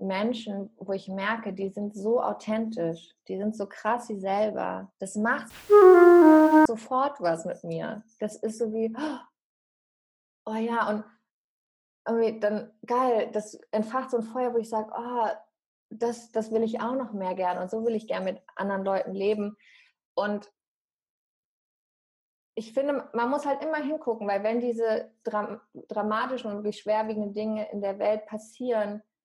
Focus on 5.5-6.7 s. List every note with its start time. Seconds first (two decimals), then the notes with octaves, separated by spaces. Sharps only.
5.70 G#4
5.82 F#4
5.94 F4
6.22 D#4
6.50 D#4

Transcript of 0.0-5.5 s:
Menschen, wo ich merke, die sind so authentisch, die sind so krass sie selber. Das macht